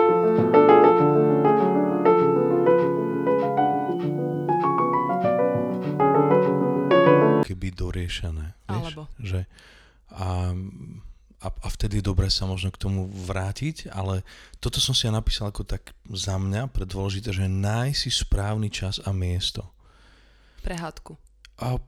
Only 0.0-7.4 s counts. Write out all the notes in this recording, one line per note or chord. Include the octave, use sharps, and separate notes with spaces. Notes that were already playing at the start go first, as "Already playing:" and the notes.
Already playing: F4 A4
F3
A3
B2
D4 A4
F4 G#4
F3 A4
D3
A3
C#4
A3 G#4
F#3
D4
F4
F3 A4
C#3
B3
F4
F3 B4
C#3
A3
C#3
G#3 B4
C#3 F5
D4 F#5
C#3
F3
D3
B3
D3
F3 G#5
C#3 C#6
B3 C#6
F4 B5
F#3 F5
B2 D5
C#4 B4
B2
F#3
D3
C#4 G#4
D3 A4
F#3 B4
C#3
B3
C#3
F3 C#5
D3 B4
A3